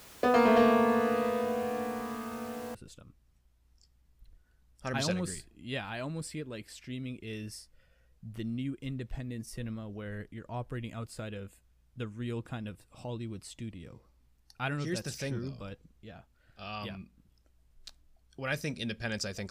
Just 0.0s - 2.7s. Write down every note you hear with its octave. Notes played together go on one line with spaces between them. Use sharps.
B3
A#3
A3
A#3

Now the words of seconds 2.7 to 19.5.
system. 100% I almost agree. yeah, I almost see it like streaming is the new independent cinema where you're operating outside of the real kind of Hollywood studio. I don't know Here's if the that's thing, true, though. but yeah. Um, Yeah. When I think independence, I think